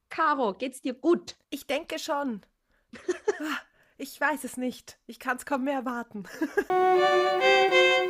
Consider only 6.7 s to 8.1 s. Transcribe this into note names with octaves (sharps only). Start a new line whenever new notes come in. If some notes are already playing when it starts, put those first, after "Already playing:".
Already playing: F#4
D5
G4 C5
F#4 C5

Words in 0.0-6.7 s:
Caro, geht's dir gut? Ich denke schon. Ah, ich weiß es nicht. Ich kann es kaum mehr erwarten.